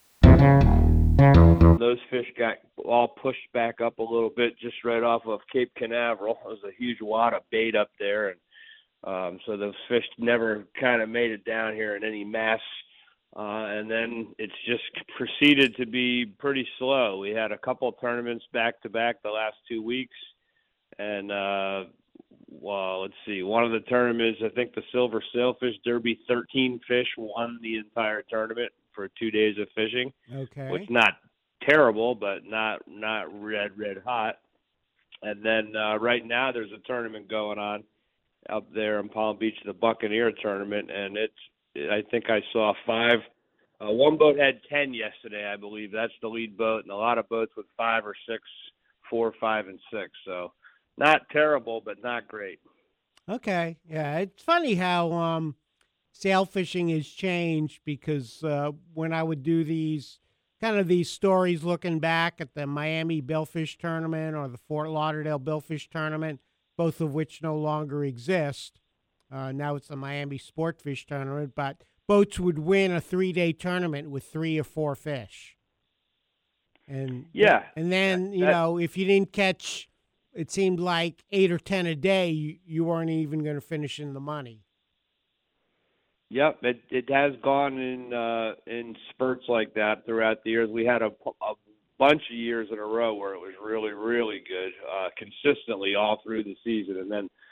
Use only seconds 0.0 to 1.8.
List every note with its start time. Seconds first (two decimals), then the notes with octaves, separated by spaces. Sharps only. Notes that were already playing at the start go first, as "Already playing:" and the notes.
0.23 A#1 E2 G2 C3
0.39 C#3
0.61 D#1
1.19 C#3
1.34 E2
1.61 E2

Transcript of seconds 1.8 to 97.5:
Those fish got all pushed back up a little bit, just right off of Cape Canaveral. There was a huge wad of bait up there, and um, so those fish never kind of made it down here in any mass. Uh, and then it's just proceeded to be pretty slow. We had a couple of tournaments back to back the last two weeks, and uh, well, let's see. One of the tournaments, I think the Silver Sailfish Derby, 13 fish won the entire tournament for two days of fishing, Okay. which not terrible, but not not red red hot. And then uh, right now there's a tournament going on up there in Palm Beach, the Buccaneer tournament, and it's I think I saw five. Uh, one boat had ten yesterday, I believe. That's the lead boat, and a lot of boats with five or six, four, five, and six. So not terrible, but not great. Okay. Yeah, it's funny how um sail fishing has changed because uh, when I would do these kind of these stories looking back at the Miami Billfish tournament or the Fort Lauderdale Billfish tournament, both of which no longer exist. Uh, now it's the Miami Sportfish tournament, but boats would win a three-day tournament with three or four fish. And Yeah. and then you That- know if you didn't catch, it seemed like eight or ten a day, you, you weren't even going to finish in the money. Yep, it it has gone in uh, in spurts like that throughout the years. We had a, a bunch of years in a row where it was really really good, uh, consistently all through the season. And then